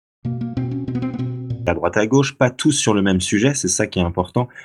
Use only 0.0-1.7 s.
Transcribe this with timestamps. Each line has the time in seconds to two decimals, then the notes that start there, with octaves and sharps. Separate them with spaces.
0.25 B2 A#3
0.41 A#3
0.57 B2 C4
0.71 C#4
0.87 B2 C4
0.95 B3
1.02 C4
1.14 B3
1.19 B2 C4
1.50 A#2